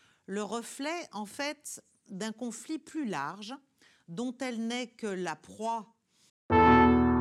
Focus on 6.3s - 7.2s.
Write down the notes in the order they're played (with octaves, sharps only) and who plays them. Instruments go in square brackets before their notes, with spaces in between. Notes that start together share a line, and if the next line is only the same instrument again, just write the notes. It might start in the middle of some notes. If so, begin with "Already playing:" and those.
[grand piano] E2 [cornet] A4
[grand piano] B2